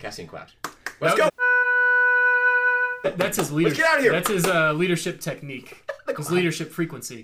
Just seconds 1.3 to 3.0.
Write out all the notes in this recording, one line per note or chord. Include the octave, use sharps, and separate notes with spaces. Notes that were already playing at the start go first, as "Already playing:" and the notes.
B4
B4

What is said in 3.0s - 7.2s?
that- that's his leadership. get out of here. That's his uh, leadership technique. His leadership frequency.